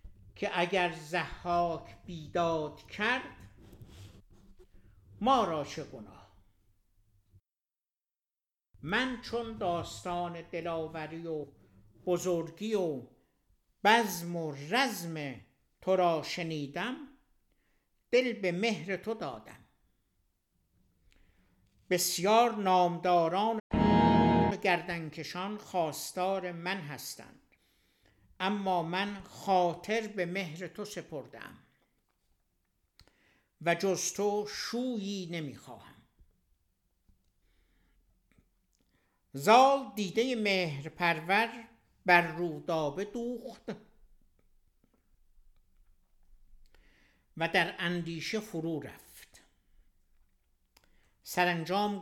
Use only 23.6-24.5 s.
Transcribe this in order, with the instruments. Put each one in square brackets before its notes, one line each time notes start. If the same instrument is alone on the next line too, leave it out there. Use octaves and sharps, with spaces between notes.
[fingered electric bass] F2 B2 [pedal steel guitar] E3 A#3 [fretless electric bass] G#3 [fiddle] D#4 G#4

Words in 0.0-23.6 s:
که اگر زحاک بیداد کرد ما را چه گناه؟ من چون داستان دلاوری و بزرگی و بزم و رزم تو را شنیدم دل به مهر تو دادم. بسیار نامداران